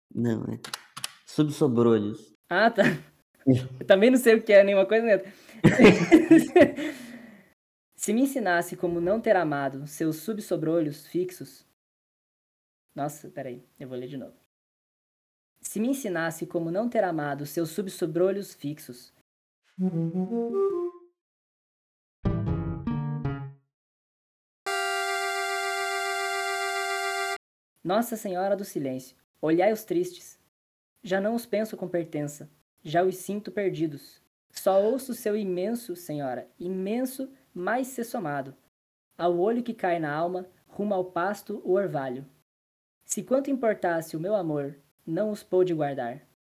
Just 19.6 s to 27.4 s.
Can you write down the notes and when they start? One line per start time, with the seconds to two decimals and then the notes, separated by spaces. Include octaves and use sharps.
19.78 F#3
19.92 E3
20.12 F#3
20.29 A#3
20.51 G4
20.71 F4
22.25 A2 E3 G3
22.46 G1 F2 C#3 E3
22.87 D3 A#3
23.25 C#3
24.66 G4 F5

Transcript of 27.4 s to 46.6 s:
Nossa Senhora do Silêncio, olhai os tristes. Já não os penso com pertença, já os sinto perdidos. Só ouço seu imenso, Senhora, imenso, mais ser somado. Ao olho que cai na alma, rumo ao pasto o orvalho. Se quanto importasse o meu amor, não os pôde guardar.